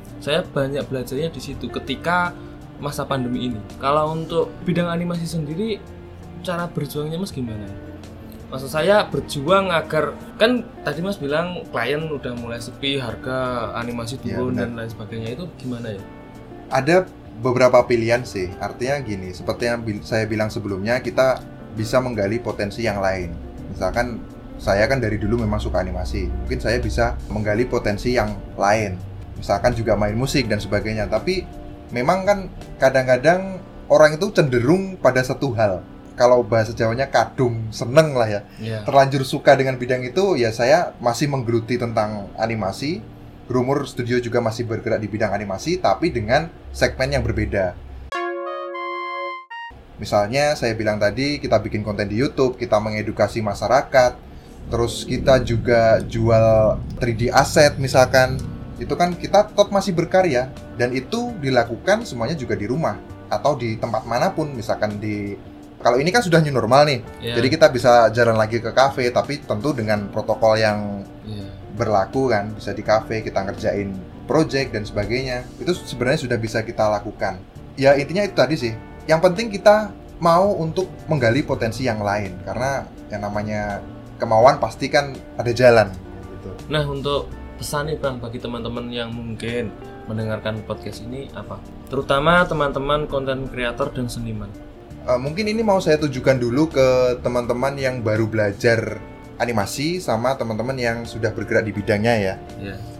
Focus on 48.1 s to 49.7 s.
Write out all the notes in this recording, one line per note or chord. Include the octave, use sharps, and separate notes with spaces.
F4 C#5
D#5
C6
A#5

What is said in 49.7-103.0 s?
Misalnya saya bilang tadi kita bikin konten di YouTube kita mengedukasi masyarakat terus kita juga jual 3D aset misalkan. Itu kan kita tetap masih berkarya dan itu dilakukan semuanya juga di rumah atau di tempat mana pun misalkan di kalau ini kan sudah new normal nih. Ya, jadi kita bisa jalan lagi ke kafe tapi tentu dengan protokol yang ya. berlaku kan. Bisa di kafe kita ngerjain project dan sebagainya. Itu sebenarnya sudah bisa kita lakukan. Ya intinya itu tadi sih. Yang penting kita mau untuk menggali potensi yang lain. Karena yang namanya kemauan pasti kan ada jalan gitu. nah untuk pesan nih bang bagi teman-teman yang mungkin mendengarkan podcast ini apa? Terutama teman-teman konten kreator dan seniman Eh, mungkin ini mau saya tujukan dulu ke teman-teman yang baru belajar animasi sama teman-teman yang sudah bergerak di bidangnya ya ya